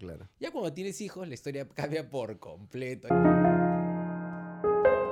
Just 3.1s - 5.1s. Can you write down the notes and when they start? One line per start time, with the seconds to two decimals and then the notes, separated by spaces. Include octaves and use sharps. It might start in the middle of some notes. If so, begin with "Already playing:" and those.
Already playing: F2 C#3 F3 F4 G#4
3.24 D#4
3.45 F4
4.64 G#4
4.85 C5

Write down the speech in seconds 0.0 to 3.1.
claro. Ya cuando tienes hijos, la historia cambia por completo.